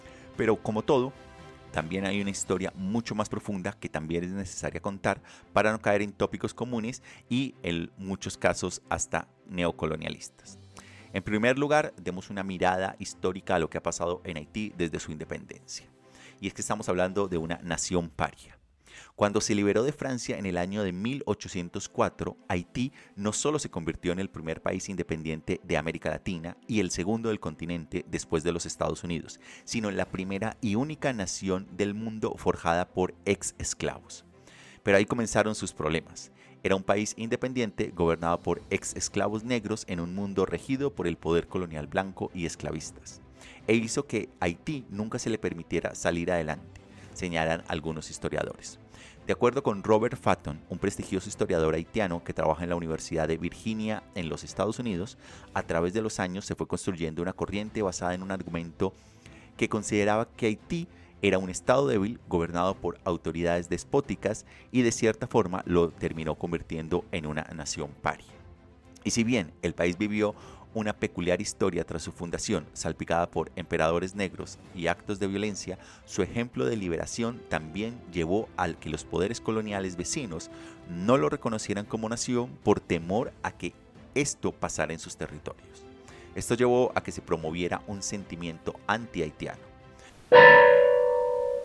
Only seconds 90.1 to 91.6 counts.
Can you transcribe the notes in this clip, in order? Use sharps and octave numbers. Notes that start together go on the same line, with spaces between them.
A#4 B4 C#5 D5 A#5 B5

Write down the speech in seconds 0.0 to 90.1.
Pero como todo, también hay una historia mucho más profunda que también es necesaria contar para no caer en tópicos comunes y en muchos casos hasta neocolonialistas. En primer lugar, demos una mirada histórica a lo que ha pasado en Haití desde su independencia. Y es que estamos hablando de una nación paria. Cuando se liberó de Francia en el año de 1804, Haití no solo se convirtió en el primer país independiente de América Latina y el segundo del continente después de los Estados Unidos, sino en la primera y única nación del mundo forjada por ex esclavos. Pero ahí comenzaron sus problemas. Era un país independiente gobernado por ex esclavos negros en un mundo regido por el poder colonial blanco y esclavistas. E hizo que Haití nunca se le permitiera salir adelante, señalan algunos historiadores. De acuerdo con Robert Fatton, un prestigioso historiador haitiano que trabaja en la Universidad de Virginia en los Estados Unidos, a través de los años se fue construyendo una corriente basada en un argumento que consideraba que Haití era un estado débil gobernado por autoridades despóticas y de cierta forma lo terminó convirtiendo en una nación paria. Y si bien el país vivió una peculiar historia tras su fundación, salpicada por emperadores negros y actos de violencia, su ejemplo de liberación también llevó al que los poderes coloniales vecinos no lo reconocieran como nación por temor a que esto pasara en sus territorios. Esto llevó a que se promoviera un sentimiento anti-haitiano.